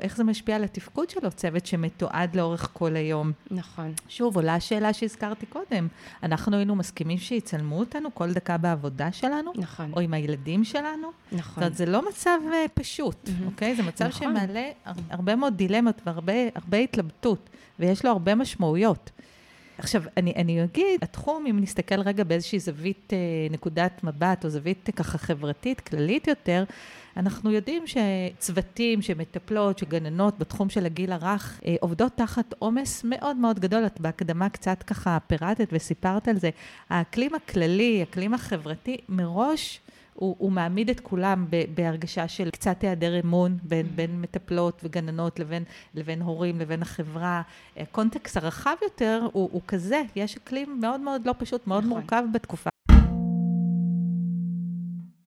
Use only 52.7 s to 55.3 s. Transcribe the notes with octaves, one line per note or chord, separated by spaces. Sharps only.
F3 A#3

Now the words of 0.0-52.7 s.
איך זה משפיע על התפקוד שלו, צוות שמתועד לאורך כל היום. נכון. שוב, עולה השאלה שהזכרתי קודם, אנחנו היינו מסכימים שיצלמו אותנו כל דקה בעבודה שלנו? נכון. או עם הילדים שלנו? נכון. זאת אומרת, זה לא מצב uh, פשוט, mm-hmm. אוקיי? זה מצב נכון. שמעלה הרבה מאוד דילמות והרבה התלבטות, ויש לו הרבה משמעויות. עכשיו, אני, אני אגיד, התחום, אם נסתכל רגע באיזושהי זווית, אה, נקודת מבט, או זווית אה, ככה חברתית, כללית יותר, אנחנו יודעים שצוותים, שמטפלות, שגננות בתחום של הגיל הרך, אה, עובדות תחת עומס מאוד מאוד גדול. את בהקדמה קצת ככה פירטת וסיפרת על זה. האקלים הכללי, האקלים החברתי, מראש... הוא, הוא מעמיד את כולם בהרגשה של קצת היעדר אמון בין, mm. בין מטפלות וגננות לבין, לבין הורים, לבין החברה. הקונטקסט הרחב יותר הוא, הוא כזה, יש אקלים מאוד מאוד לא פשוט, מאוד נכון. מורכב בתקופה